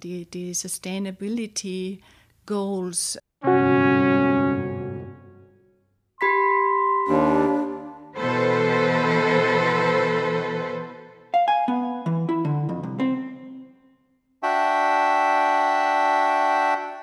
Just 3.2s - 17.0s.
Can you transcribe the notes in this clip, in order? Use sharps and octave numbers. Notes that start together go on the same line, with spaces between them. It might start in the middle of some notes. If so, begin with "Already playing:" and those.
G1 F2 G#2 C3 C#4 F#4
G4 B5 C6 B6
D#2 D4
B2 E3 A4 B4 C5
F5
G#5
B3
E3
E4
D3
F2
C2
C4
D4 F#4 E5 G5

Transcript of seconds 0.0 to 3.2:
die, die Sustainability Goals